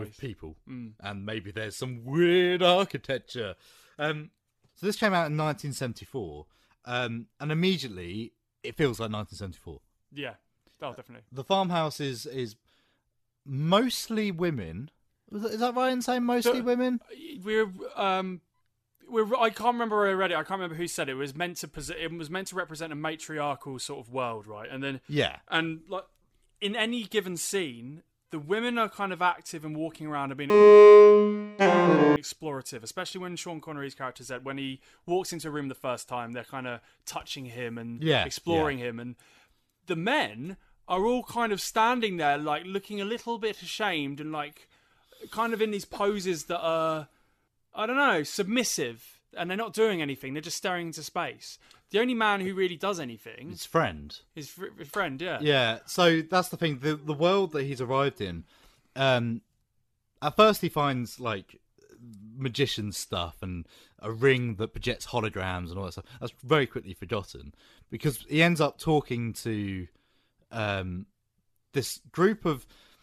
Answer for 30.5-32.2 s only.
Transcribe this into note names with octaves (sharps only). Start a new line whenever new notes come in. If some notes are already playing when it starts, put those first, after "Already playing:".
Already playing: G#3
G3
F3
D#3
D3